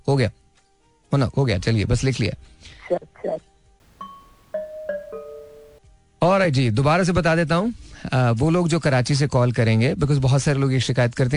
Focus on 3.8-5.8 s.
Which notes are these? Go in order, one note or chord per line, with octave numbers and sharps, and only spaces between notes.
C#6
D#5
D5
A4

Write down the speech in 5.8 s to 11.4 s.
और जी, दोबारा से बता देता हूँ। वो लोग जो कराची से कॉल करेंगे बिकॉज़ बहुत सारे लोग ये शिकायत करते